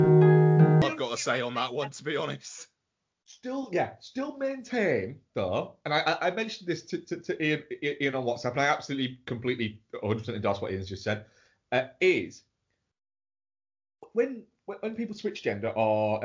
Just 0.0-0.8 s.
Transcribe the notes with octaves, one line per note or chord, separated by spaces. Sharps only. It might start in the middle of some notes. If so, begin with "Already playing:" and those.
Already playing: D#3 F#4
G#4
D#3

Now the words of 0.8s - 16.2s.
I've got to say on that one, to be honest. Still, yeah, still maintain though, and I, I I mentioned this to, to, to Ian, Ian on WhatsApp, and I absolutely, completely, 100% endorse what Ian's just said. Uh, is when when when people switch gender or